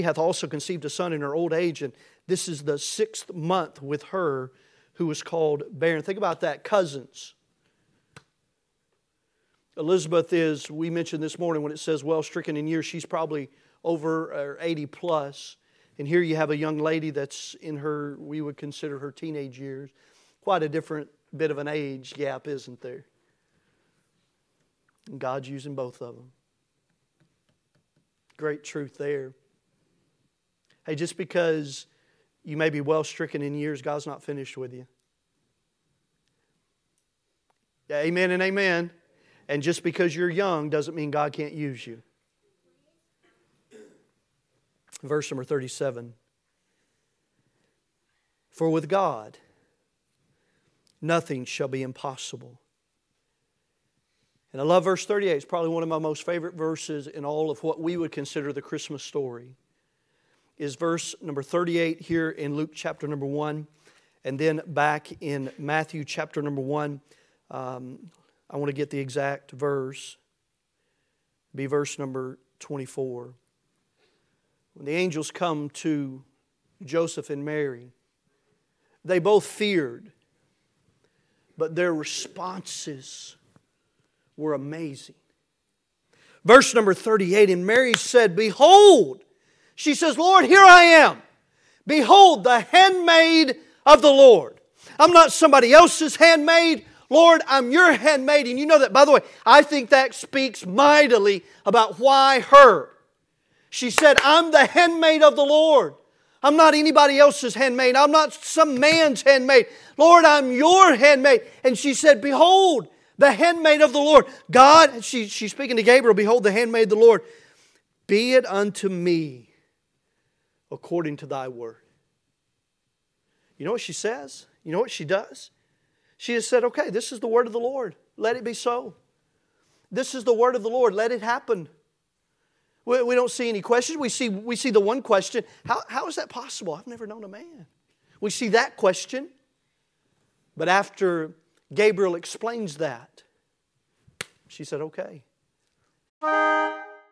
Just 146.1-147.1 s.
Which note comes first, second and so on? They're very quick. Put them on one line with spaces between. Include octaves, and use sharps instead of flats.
D#4 G5 G#4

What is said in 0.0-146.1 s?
hath also conceived a son in her old age, and this is the sixth month with her who was called barren. Think about that, cousins. Elizabeth is, we mentioned this morning when it says well stricken in years, she's probably over 80 plus. And here you have a young lady that's in her, we would consider her teenage years. Quite a different bit of an age gap, isn't there? And God's using both of them. Great truth there. Hey, just because You may be well stricken in years, God's not finished with you. Amen and amen. And just because you're young doesn't mean God can't use you. Verse number 37 For with God, nothing shall be impossible. And I love verse 38. It's probably one of my most favorite verses in all of what we would consider the Christmas story. Is verse number 38 here in Luke chapter number 1, and then back in Matthew chapter number 1. Um, I want to get the exact verse. Be verse number 24. When the angels come to Joseph and Mary, they both feared, but their responses were amazing. Verse number 38 And Mary said, Behold, she says, Lord, here I am. Behold, the handmaid of the Lord. I'm not somebody else's handmaid. Lord, I'm your handmaid. And you know that, by the way, I think that speaks mightily about why her. She said, I'm the handmaid of the Lord. I'm not anybody else's handmaid. I'm not some man's handmaid. Lord, I'm your handmaid. And she said, Behold, the handmaid of the Lord. God, she, she's speaking to Gabriel, Behold, the handmaid of the Lord. Be it unto me according to thy word. You know what she says? You know what she does? She has said, Okay, this is the word of the Lord. Let it be so. This is the word of the Lord. Let it happen. We, we don't see any questions. We see, we see the one question how, how is that possible? I've never known a man. We see that question. But after Gabriel explains that, she said, Okay.